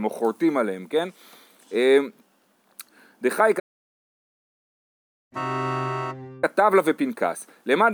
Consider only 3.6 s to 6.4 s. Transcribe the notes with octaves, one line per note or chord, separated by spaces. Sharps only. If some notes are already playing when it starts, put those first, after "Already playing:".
C3 D#4 F#4 G4 E5